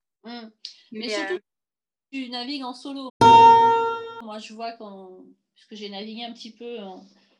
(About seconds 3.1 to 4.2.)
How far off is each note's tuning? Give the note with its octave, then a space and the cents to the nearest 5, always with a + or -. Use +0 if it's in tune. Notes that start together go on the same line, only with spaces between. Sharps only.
A#4 -25